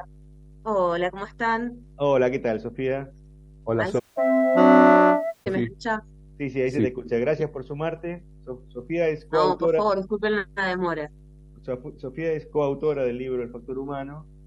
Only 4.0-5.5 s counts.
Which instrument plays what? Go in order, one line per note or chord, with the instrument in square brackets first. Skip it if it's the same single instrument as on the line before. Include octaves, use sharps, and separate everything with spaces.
[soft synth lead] C4 [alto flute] E5
[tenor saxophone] F#3 [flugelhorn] D4